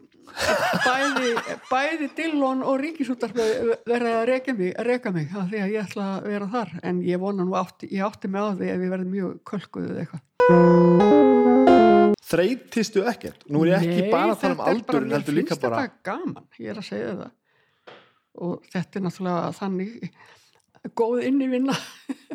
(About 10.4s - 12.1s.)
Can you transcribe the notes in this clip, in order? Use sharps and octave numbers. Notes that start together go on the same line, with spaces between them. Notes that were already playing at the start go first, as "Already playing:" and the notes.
Already playing: B4
F3
G#3 G#4
D4
C4
B3
B3
C4
C4 F4
A3
G#3